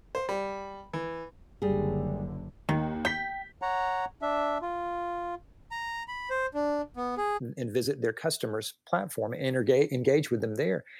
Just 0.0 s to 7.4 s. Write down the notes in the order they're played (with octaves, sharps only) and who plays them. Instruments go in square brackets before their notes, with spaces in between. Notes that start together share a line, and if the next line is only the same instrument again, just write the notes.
[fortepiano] C5
G3
E3
[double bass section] F#1 D3 [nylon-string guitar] G3 G#4
[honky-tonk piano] D#2 A#3 [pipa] D#3
[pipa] G5 [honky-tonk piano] G6 B6
[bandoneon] C#5 F#5 A#5
D4 E5
F4
[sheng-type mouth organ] A#5
B5
C5
D4
B3
G#4